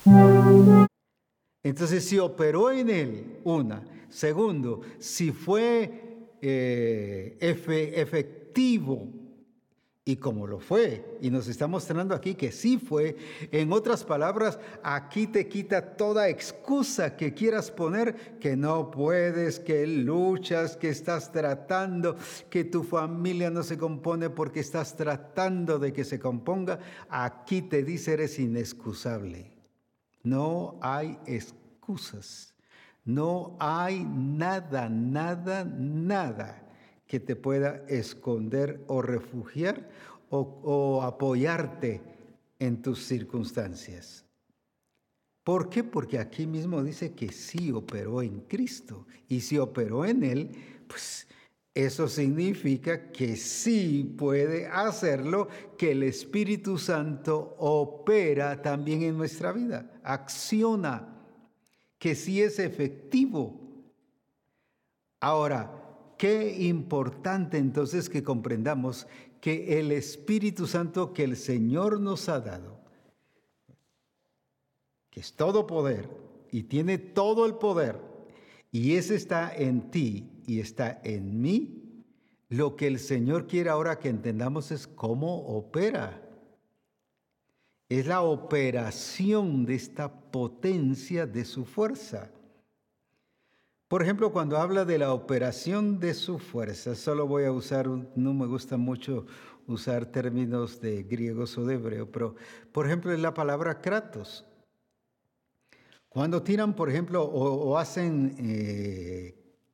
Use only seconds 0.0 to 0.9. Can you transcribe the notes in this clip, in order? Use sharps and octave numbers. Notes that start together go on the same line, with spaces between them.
B2 G3 G4
G#4